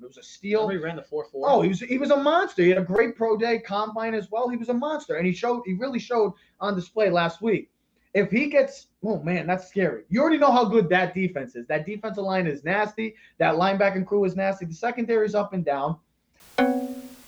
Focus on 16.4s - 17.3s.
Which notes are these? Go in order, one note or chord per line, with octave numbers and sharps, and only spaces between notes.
B3 C4 B4 C#5 F#5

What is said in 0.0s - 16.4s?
It was a steal. He ran the 4 4. Oh, he was he was a monster. He had a great pro day combine as well. He was a monster, and he showed he really showed on display last week. If he gets, oh man, that's scary. You already know how good that defense is. That defensive line is nasty. That linebacking crew is nasty. The secondary is up and down.